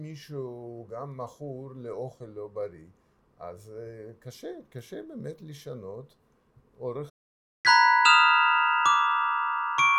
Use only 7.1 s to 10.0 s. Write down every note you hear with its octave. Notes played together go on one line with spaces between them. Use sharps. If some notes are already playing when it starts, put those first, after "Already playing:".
A#5 B5 F#6 G#6 B6
D#6 F6 E7 F7
D6
C#6 D7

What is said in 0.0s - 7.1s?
מישהו גם מכור לאוכל לא בריא, אז uh, קשה, קשה באמת לשנות אורח